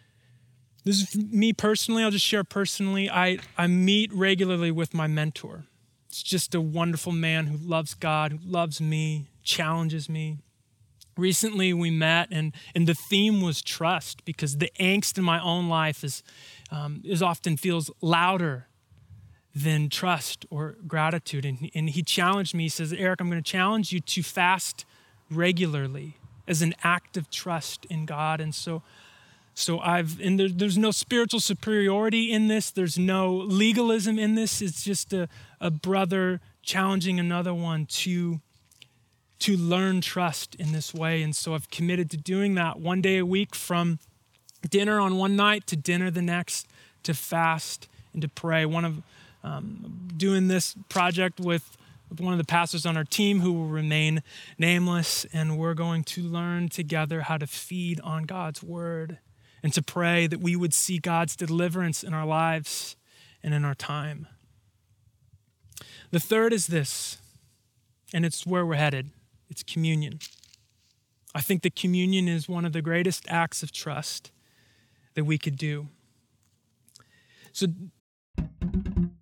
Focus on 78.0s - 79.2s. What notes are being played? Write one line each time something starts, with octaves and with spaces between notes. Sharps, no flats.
D#3
F3
F#3
F#3
F3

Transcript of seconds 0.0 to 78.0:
This is me personally, I'll just share personally. I, I meet regularly with my mentor. It's just a wonderful man who loves God, who loves me, challenges me. Recently, we met, and, and the theme was trust because the angst in my own life is, um, is often feels louder than trust or gratitude. And, and he challenged me. He says, Eric, I'm going to challenge you to fast regularly as an act of trust in God. And so so I've, and there, there's no spiritual superiority in this, there's no legalism in this. It's just a, a brother challenging another one to, to learn trust in this way. And so I've committed to doing that one day a week from dinner on one night to dinner the next to fast and to pray. One of um, doing this project with one of the pastors on our team who will remain nameless, and we're going to learn together how to feed on God's word and to pray that we would see God's deliverance in our lives and in our time. The third is this, and it's where we're headed it's communion. I think that communion is one of the greatest acts of trust that we could do. So,